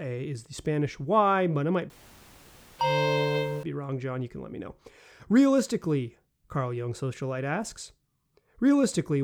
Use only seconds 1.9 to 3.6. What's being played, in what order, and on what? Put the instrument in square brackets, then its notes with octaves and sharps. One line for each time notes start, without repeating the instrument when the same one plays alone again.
[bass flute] D3 [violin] C5 [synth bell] A#5